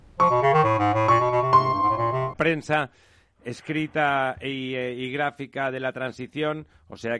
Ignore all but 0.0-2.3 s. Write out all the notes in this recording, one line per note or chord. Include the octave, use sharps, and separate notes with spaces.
F3 C#6
B2
C#3
D#3
A2
G#2
A2
A#2 C#6
B2
B2
C3
C6
G2
G#2
A2
A#2
C3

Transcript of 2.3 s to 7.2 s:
prensa escrita y, eh, y, gráfica de la transición, o sea